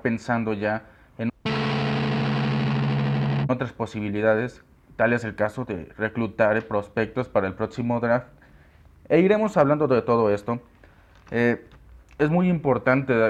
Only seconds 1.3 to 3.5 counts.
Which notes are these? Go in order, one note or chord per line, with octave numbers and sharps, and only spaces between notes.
C#2 A3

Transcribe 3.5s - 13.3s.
otras posibilidades, tal es el caso de reclutar prospectos para el próximo draft. E iremos hablando de todo esto. Eh, es muy importante